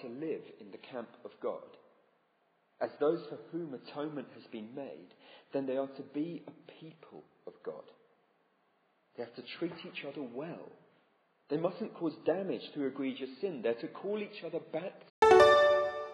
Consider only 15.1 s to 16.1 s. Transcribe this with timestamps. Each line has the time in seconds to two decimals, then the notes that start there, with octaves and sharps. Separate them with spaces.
15.22 A4
15.31 F#4
15.40 D5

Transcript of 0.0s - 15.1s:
to live in the camp of God, as those for whom atonement has been made, then they are to be a people of God. They have to treat each other well. They mustn't cause damage through egregious sin. They're to call each other back